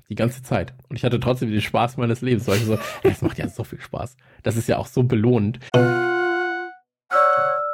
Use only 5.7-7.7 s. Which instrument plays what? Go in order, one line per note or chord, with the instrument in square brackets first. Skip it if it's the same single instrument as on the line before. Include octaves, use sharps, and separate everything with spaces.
[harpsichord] B2 [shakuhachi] F4 [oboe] F#5
[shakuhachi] C#5 [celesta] D5 E6 F6 [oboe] F#5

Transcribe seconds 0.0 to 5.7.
Die ganze Zeit. Und ich hatte trotzdem den Spaß meines Lebens, weil ich so, das macht ja so viel Spaß. Das ist ja auch so belohnt.